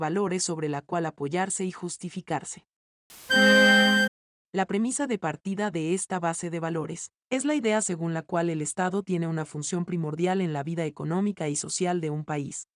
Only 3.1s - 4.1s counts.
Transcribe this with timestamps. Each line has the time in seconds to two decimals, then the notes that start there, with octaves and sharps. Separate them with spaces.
3.31 G#3 C4 G6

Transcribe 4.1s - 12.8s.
La premisa de partida de esta base de valores es la idea según la cual el Estado tiene una función primordial en la vida económica y social de un país,